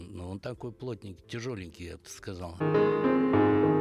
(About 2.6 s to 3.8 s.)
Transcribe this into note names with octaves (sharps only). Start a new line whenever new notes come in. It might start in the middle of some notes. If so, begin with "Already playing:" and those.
Already playing: G#2 D#3
G#3
C4
G#2
D#3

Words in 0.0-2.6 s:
Но он такой плотненький, тяжеленький, я бы сказал.